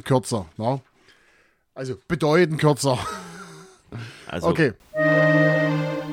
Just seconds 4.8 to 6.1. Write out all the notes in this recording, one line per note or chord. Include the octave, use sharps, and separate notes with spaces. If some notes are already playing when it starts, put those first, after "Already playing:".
D#3 D4 C5 D#5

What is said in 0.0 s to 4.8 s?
kürzer. Ne? Also bedeutend kürzer. Also Okay.